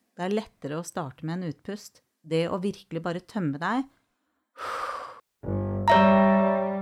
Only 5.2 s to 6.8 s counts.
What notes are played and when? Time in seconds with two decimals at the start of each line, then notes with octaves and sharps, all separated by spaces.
5.45 G1
5.88 G3 C#5 E5 A#5